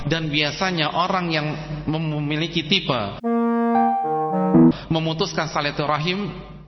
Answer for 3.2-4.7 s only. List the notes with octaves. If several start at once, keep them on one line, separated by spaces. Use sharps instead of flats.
A#3
G5
D#3
D#3 F#3
E3 B3 E4